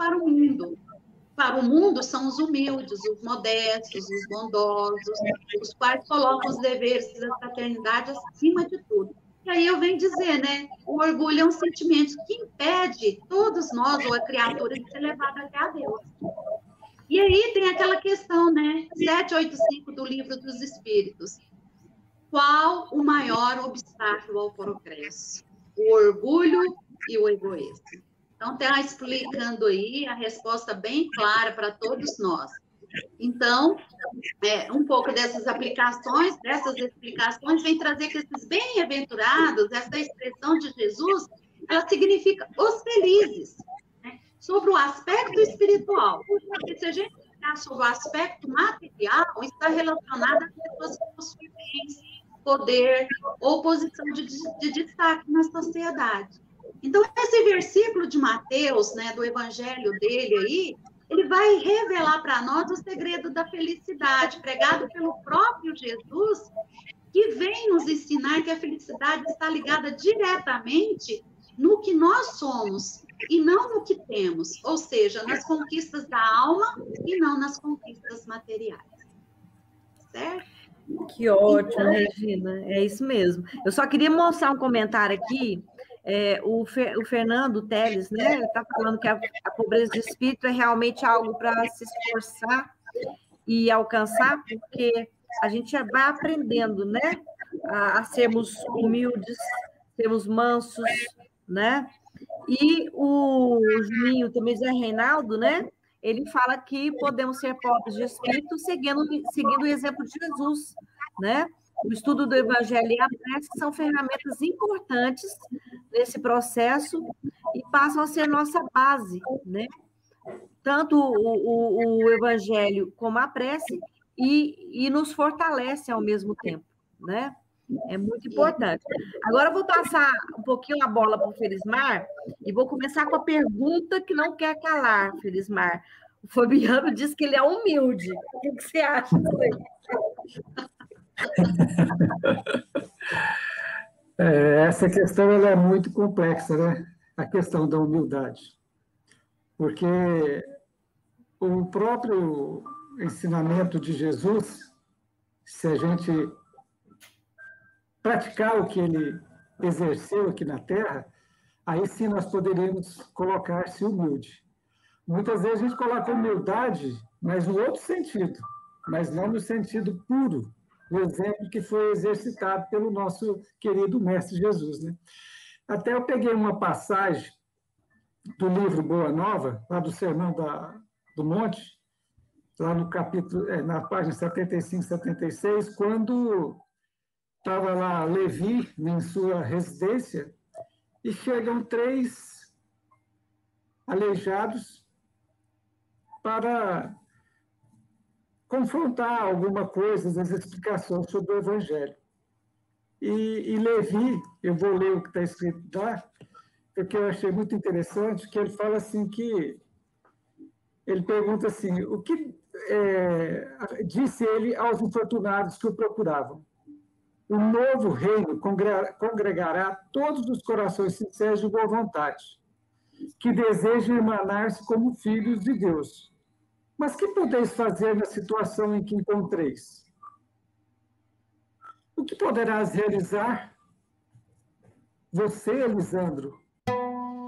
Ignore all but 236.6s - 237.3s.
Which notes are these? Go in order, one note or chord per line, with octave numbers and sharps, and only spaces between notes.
B3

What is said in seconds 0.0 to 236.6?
para o mundo. Para o mundo são os humildes, os modestos, os bondosos, os quais colocam os deveres da fraternidade acima de tudo. E aí eu venho dizer, né? O orgulho é um sentimento que impede todos nós, ou a criatura, de ser levada até a Deus. E aí tem aquela questão, né? 785 do Livro dos Espíritos. Qual o maior obstáculo ao progresso? O orgulho e o egoísmo. Então, está explicando aí a resposta bem clara para todos nós. Então, é, um pouco dessas aplicações, dessas explicações, vem trazer que esses bem-aventurados, essa expressão de Jesus, ela significa os felizes sobre o aspecto espiritual. Porque se a gente olhar sobre o aspecto material, está relacionado às pessoas que possuem poder ou posição de, de destaque na sociedade. Então, esse versículo de Mateus, né, do evangelho dele aí, ele vai revelar para nós o segredo da felicidade, pregado pelo próprio Jesus, que vem nos ensinar que a felicidade está ligada diretamente no que nós somos e não no que temos, ou seja, nas conquistas da alma e não nas conquistas materiais. Certo? Que ótimo, então, Regina. É isso mesmo. Eu só queria mostrar um comentário aqui. É, o, Fer, o, Fernando Teles, né, está falando que a, a, pobreza de espírito é realmente algo para se esforçar e alcançar, porque a gente vai aprendendo, né, a, a sermos humildes, sermos mansos, né, E o Juninho, também Zé Reinaldo, né? Ele fala que podemos ser pobres de espírito seguindo, seguindo o exemplo de Jesus, né? O estudo do Evangelho e a prece são ferramentas importantes nesse processo e passam a ser nossa base, né? Tanto o, o, o Evangelho como a prece e, e nos fortalece ao mesmo tempo, né? É muito importante. Agora eu vou passar um pouquinho a bola para o Felismar e vou começar com a pergunta que não quer calar, Felismar. O Fabiano diz que ele é humilde. O que você acha disso é, essa questão ela é muito complexa, né? A questão da humildade. Porque o próprio ensinamento de Jesus, se a gente praticar o que ele exerceu aqui na Terra, aí sim nós poderíamos colocar-se humilde. Muitas vezes a gente coloca humildade, mas no outro sentido, mas não no sentido puro, o exemplo que foi exercitado pelo nosso querido Mestre Jesus. Né? Até eu peguei uma passagem do livro Boa Nova, lá do Sermão da, do Monte, lá no capítulo, é, na página 75, 76, quando estava lá Levi em sua residência e chegam três aleijados para confrontar alguma coisa das explicações sobre o Evangelho. E, e Levi, eu vou ler o que está escrito lá, porque eu achei muito interessante, que ele fala assim que ele pergunta assim, o que é, disse ele aos infortunados que o procuravam? O novo reino congregará todos os corações sinceros de boa vontade, que desejam emanar-se como filhos de Deus mas que podeis fazer na situação em que encontreis? O que poderás realizar? Você, Elisandro,